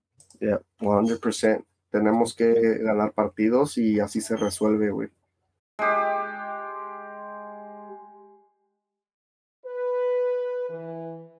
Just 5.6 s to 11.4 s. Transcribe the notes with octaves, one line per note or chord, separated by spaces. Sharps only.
G#3 G4
B4
E3